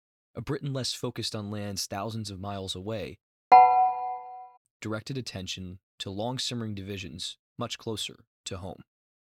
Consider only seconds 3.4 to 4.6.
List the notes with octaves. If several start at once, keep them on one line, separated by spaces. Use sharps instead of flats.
B4 F#5 A5 B5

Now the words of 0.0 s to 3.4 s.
A Britain less focused on lands thousands of miles away